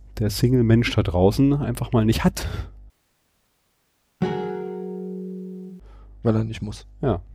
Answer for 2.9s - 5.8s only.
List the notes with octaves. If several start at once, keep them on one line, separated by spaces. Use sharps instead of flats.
F#3 F#4 G#4 A#4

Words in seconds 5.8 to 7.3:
Weil er nicht muss. Ja.